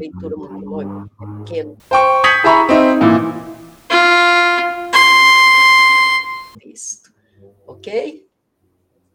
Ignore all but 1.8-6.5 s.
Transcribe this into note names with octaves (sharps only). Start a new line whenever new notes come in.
C5 G5 C#6
D#6 G6 G#6 B6 C#7 F#7
E4 G#4 E5 A#5 B5 C#6
C4 D#4 E5
A#2 E3 E4
F4
C6